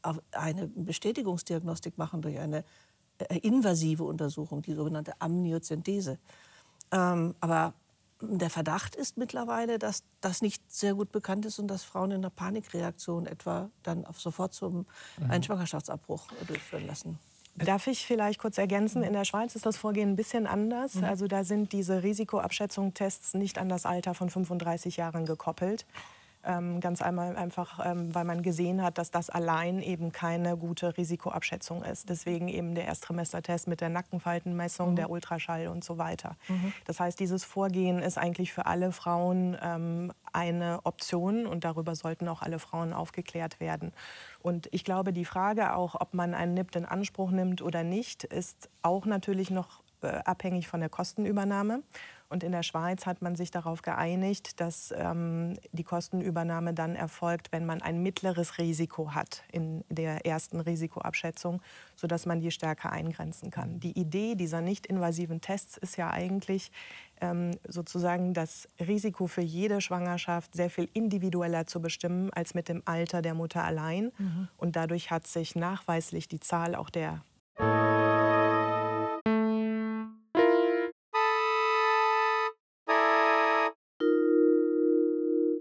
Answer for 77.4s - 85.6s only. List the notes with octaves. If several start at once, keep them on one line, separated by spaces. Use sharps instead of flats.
A2 A#3 E4 A4 C#5 D#5
A3
E4 F4 A#4
A4 A5 B5 D#6
E4 A4 D5 G#5 A#5 D#6
D#4 F4 A#4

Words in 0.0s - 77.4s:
eine Bestätigungsdiagnostik machen durch eine äh, invasive Untersuchung, die sogenannte Amniozentese. Ähm, aber der Verdacht ist mittlerweile, dass das nicht sehr gut bekannt ist und dass Frauen in einer Panikreaktion etwa dann sofort zum mhm. einen Schwangerschaftsabbruch durchführen lassen. Darf ich vielleicht kurz ergänzen? In der Schweiz ist das Vorgehen ein bisschen anders. Mhm. Also da sind diese Risikoabschätzungstests nicht an das Alter von 35 Jahren gekoppelt. Ähm, ganz einmal einfach, ähm, weil man gesehen hat, dass das allein eben keine gute Risikoabschätzung ist. Deswegen eben der Ersttrimestertest mit der Nackenfaltenmessung, mhm. der Ultraschall und so weiter. Mhm. Das heißt, dieses Vorgehen ist eigentlich für alle Frauen ähm, eine Option und darüber sollten auch alle Frauen aufgeklärt werden. Und ich glaube, die Frage auch, ob man einen NIPT in Anspruch nimmt oder nicht, ist auch natürlich noch äh, abhängig von der Kostenübernahme. Und in der Schweiz hat man sich darauf geeinigt, dass ähm, die Kostenübernahme dann erfolgt, wenn man ein mittleres Risiko hat in der ersten Risikoabschätzung, sodass man die stärker eingrenzen kann. Die Idee dieser nicht-invasiven Tests ist ja eigentlich ähm, sozusagen das Risiko für jede Schwangerschaft sehr viel individueller zu bestimmen als mit dem Alter der Mutter allein. Mhm. Und dadurch hat sich nachweislich die Zahl auch der